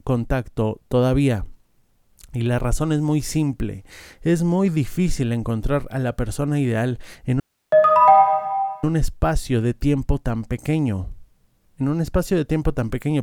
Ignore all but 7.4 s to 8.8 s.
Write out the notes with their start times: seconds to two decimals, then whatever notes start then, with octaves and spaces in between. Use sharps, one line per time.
7.72 D#5
7.84 D#6
7.96 B5
8.08 G5